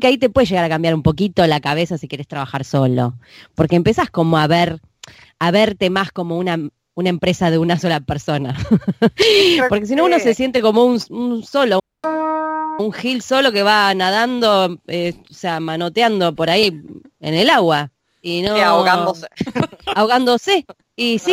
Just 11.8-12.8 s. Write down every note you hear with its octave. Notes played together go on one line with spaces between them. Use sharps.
D#4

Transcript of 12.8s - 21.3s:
un gil solo que va nadando, eh, o sea, manoteando por ahí en el agua. Y no... ahogándose. ahogándose. Y sí,